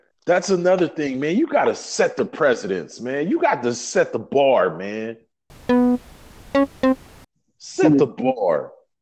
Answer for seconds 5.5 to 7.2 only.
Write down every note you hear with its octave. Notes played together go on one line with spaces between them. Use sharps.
B3
C#4
C4